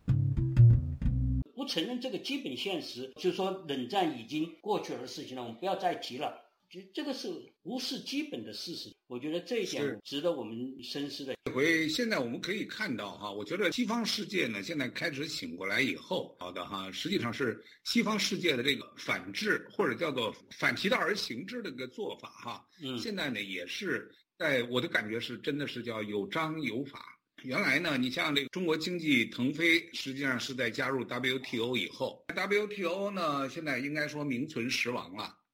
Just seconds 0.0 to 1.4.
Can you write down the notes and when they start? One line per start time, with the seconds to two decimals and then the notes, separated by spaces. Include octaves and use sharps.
0.08 G#2 C#3
0.37 C3 E4
0.56 A#2
0.70 E2 C#3
1.02 B1 C4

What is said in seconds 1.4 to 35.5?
不承认这个基本现实，就是说冷战已经过去了的事情了，我们不要再提了。就这个是无视基本的事实？我觉得这一点值得我们深思的。这回现在我们可以看到哈，我觉得西方世界呢，现在开始醒过来以后，好的哈，实际上是西方世界的这个反制或者叫做反其道而行之的一个做法哈，嗯，现在呢也是在我的感觉是真的是叫有章有法。原来呢，你像这个中国经济腾飞，实际上是在加入 WTO 以后，WTO 呢现在应该说名存实亡了。